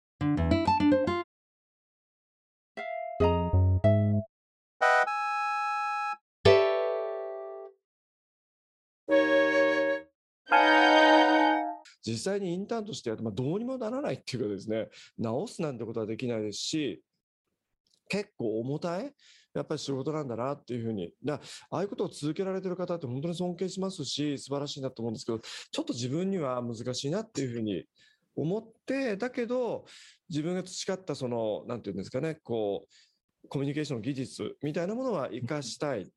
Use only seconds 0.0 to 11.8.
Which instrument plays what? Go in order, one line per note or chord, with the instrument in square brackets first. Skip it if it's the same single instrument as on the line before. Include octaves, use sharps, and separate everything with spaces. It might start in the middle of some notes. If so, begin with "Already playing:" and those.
[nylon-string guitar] D3
E2
E4
A5
D4
C5
F4
[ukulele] E5 F5
[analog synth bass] F2 [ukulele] G#4 D#5 A#5
[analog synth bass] F#2
[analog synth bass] G#2 [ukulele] E5
[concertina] B4 D#5 E5 F#5 G5
G#5 E6
[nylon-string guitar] G4 A4 B4 C#5 D5 E5
[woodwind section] D#2 D#4 C#5
[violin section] D#4 G6 [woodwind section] B4 C#5 F#5 [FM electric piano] F5 G#5 A5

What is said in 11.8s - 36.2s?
実際にインターンとしてやると、まあ、どうにもならないっていうかですね、直すなんてことはできないですし、結構重たいやっぱり仕事なんだなっていうふうに。だああいうことを続けられてる方って本当に尊敬しますし、素晴らしいなと思うんですけど、ちょっと自分には難しいなっていうふうに思って、だけど、自分が培ったその、なんていうんですかね、こう、コミュニケーション技術みたいなものは生かしたい。